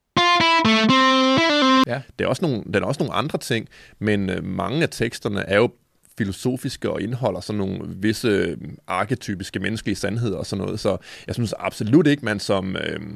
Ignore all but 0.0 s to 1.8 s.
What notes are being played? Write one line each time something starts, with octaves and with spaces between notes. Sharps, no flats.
F4
E4
A3
C4
E4
D4
C4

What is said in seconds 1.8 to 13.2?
Ja. Det er også nogle, den er også nogle andre ting, men øh, mange af teksterne er jo filosofiske og indeholder sådan nogle visse øh, arketypiske menneskelige sandheder og sådan noget. Så jeg synes absolut ikke, man som, øh,